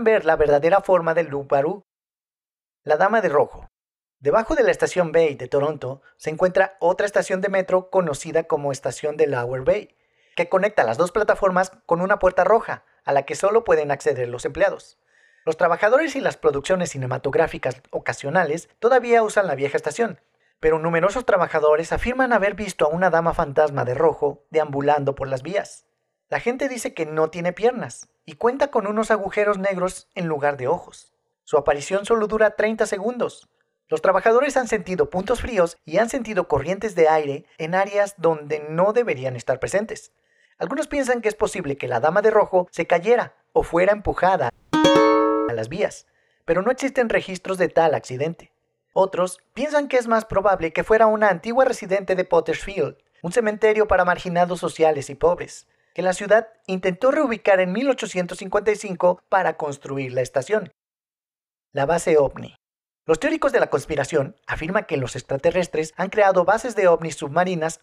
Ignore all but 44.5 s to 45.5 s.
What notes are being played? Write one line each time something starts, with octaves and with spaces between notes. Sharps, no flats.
D#4
C#5
A4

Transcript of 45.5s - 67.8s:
a las vías, pero no existen registros de tal accidente. Otros piensan que es más probable que fuera una antigua residente de Pottersfield, un cementerio para marginados sociales y pobres, que la ciudad intentó reubicar en 1855 para construir la estación, la base ovni. Los teóricos de la conspiración afirman que los extraterrestres han creado bases de ovnis submarinas